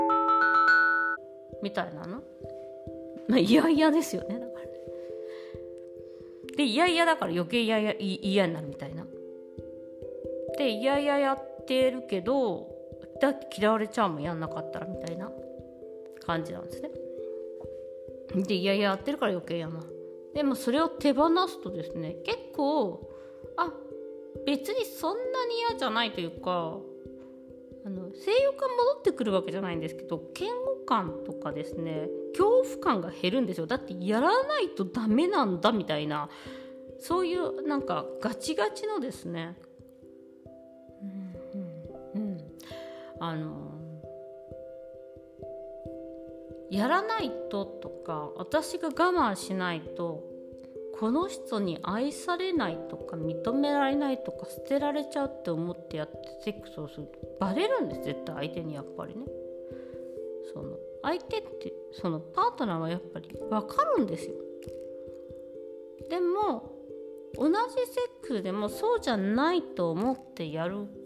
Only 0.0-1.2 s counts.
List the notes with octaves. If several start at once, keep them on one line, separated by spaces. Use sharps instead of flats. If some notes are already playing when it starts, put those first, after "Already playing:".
Already playing: E4 G#4 C#5 A5
E6
E6
F#6
E6
F#6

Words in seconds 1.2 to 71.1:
みたいなの。まあ嫌々ですよね。で、いやいやだから余計嫌や嫌になるみたいな。で、いやいややってるけど、だって嫌われちゃうもんやんなかったらみたいな感じなんですね。で、いやいややってるから余計やな。でもそれを手放すとですね、結構、あ、別にそんなに嫌じゃないというか、あの性欲が戻ってくるわけじゃないんですけど嫌感とかですね恐怖感が減るんですよ。だってやらないとダメなんだみたいなそういうなんかガチガチのですねうんうんうん。あのやらないととか私が我慢しないとこの人に愛されないとか認められないとか捨てられちゃうって思ってやってセックスをするとバレるんです。絶対相手にやっぱりね。その相手ってそのパートナーはやっぱり分かるんですよ。でも同じセックスでもそうじゃないと思ってやる